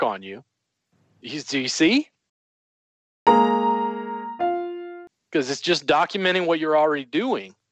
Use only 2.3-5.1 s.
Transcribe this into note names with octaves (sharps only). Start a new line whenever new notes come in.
G#3 A#3 A#5
F4 F5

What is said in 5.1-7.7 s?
Because it's just documenting what you're already doing.